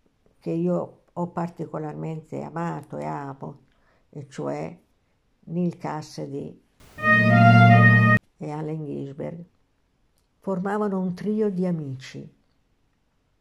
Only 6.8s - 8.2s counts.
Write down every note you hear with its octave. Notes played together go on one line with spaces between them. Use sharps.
A#2 F#3 A3 D#5
F5
D#5